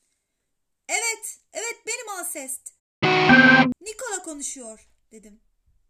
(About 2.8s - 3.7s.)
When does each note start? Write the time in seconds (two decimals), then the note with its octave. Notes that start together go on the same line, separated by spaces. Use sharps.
3.03 D#3 F#4
3.29 D#2 B3 C4 G5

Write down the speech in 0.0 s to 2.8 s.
Evet, evet benim Alcest.